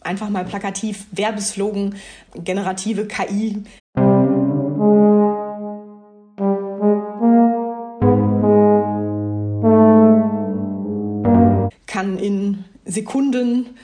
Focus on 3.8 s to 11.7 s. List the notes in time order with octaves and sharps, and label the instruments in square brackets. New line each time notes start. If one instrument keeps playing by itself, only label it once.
[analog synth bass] C3 [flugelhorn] G3
[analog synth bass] C#3
D3
C#3
D3
[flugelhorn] G#3
G3
G#3
A#3
[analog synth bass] G#2 [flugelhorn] B3
[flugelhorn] G#3
A3
[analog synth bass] G2
G#2
[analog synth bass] G2 [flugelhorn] A#3
[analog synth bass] F#2
G2